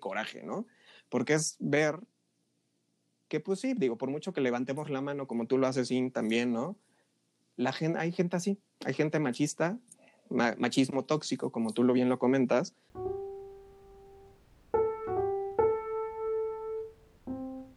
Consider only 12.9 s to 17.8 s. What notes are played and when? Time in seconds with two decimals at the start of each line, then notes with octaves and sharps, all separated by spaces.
12.95 F#4
13.05 G4
14.74 A4
15.07 F#4
15.17 G4
15.59 A4
17.27 C4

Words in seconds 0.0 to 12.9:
coraje, ¿no? Porque es ver que, pues sí, digo, por mucho que levantemos la mano, como tú lo haces, Sin, también, ¿no? La gente, hay gente así, hay gente machista, machismo tóxico, como tú lo bien lo comentas,